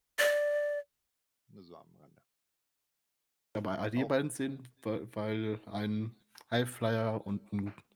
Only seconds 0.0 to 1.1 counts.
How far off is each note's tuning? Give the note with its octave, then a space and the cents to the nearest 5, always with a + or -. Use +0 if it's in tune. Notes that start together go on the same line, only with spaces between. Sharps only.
D5 +0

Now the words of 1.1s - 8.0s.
Nur so am Rande. Ja, bei all die beiden sehen, weil, weil ein Highflyer und ein